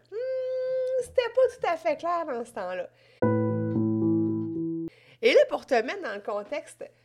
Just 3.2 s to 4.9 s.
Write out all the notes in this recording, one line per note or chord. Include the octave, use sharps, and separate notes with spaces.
A2 B4
E3
A2
E3
E3
E3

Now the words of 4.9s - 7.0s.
Et là, pour te mettre dans le contexte,